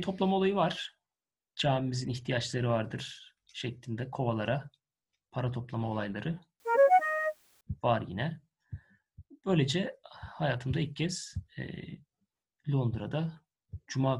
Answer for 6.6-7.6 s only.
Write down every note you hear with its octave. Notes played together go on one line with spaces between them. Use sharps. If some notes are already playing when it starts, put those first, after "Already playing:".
A#4
C#5
F#5
D#5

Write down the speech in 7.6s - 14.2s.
var yine. Böylece hayatımda ilk kez e, Londra'da cuma